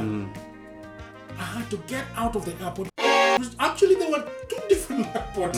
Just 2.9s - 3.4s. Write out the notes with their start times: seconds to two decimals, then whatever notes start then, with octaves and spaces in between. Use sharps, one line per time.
3.00 A#3 C#4 G4 C#5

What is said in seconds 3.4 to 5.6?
Which actually there were two different airports.